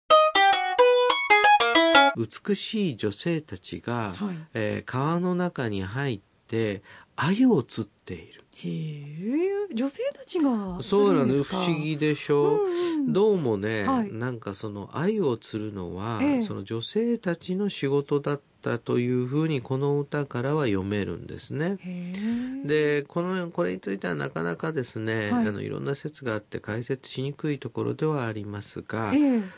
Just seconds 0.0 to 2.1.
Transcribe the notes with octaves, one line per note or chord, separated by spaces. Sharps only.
D#5
G4
F#4
B4
C#6
G#4
G#5
A#3
E4
C#4